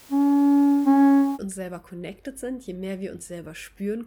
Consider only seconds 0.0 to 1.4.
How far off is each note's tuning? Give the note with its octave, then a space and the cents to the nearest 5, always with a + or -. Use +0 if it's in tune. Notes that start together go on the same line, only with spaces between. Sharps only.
C#4 +35
C#4 +0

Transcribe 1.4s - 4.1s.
uns selber connected sind, je mehr wir uns selber spüren